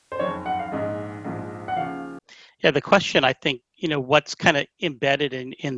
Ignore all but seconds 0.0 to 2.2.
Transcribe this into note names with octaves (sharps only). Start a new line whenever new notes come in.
C5
F#1 F2 D#3 C#5
F#5
F5
A#1 G#2 D#3 D#5
A#1 G#2 F3
F#5
D#2 C#3 F3 F5